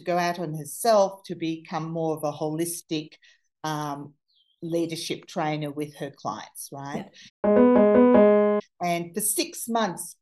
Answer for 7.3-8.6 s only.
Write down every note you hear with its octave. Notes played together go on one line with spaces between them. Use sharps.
G#3
B3
G#3
B3
G#3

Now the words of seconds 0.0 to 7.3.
go out on herself to become more of a holistic um, leadership trainer with her clients, right?